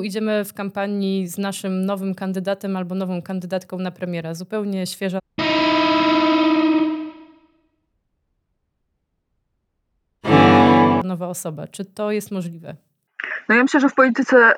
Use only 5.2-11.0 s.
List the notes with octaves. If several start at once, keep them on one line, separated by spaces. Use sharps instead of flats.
D#4 E4
G2 D3 E3 B3 C#4 E4